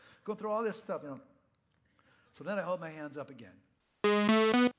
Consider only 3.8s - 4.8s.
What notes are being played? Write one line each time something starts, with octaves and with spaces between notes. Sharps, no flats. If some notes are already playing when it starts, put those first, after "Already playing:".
G#3
A3
B3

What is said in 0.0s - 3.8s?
Going through all this stuff, you know. So then I hold my hands up again,